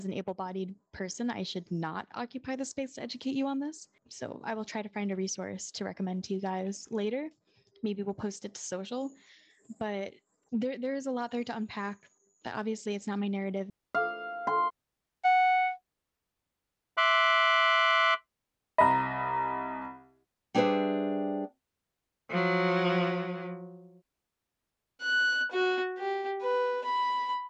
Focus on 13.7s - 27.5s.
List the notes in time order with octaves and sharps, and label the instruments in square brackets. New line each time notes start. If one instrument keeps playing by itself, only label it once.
[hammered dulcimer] F5
C6
[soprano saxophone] F#5
[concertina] E5 C6 D6 F#6
[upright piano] C2 D#5 [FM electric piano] A#5 B5
[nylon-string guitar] G3 D4 G#4 B4 C5 E5
[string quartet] F3 F#3
[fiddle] F#6
F#4
G4
B4
B5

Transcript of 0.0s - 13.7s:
an able bodied person, I should not occupy the space to educate you on this. So I will try to find a resource to recommend to you guys later. Maybe we'll post it to social. But there, there is a lot there to unpack. Obviously, it's not my narrative,